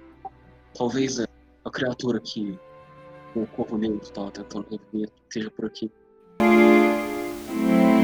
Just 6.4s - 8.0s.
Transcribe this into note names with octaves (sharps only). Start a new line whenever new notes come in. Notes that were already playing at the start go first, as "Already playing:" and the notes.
Already playing: A3 D4 F4 G#4
F#3 A3 C4 E4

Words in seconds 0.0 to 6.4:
Talvez é, a criatura que o corpo negro tá tentando reviver seja por aqui.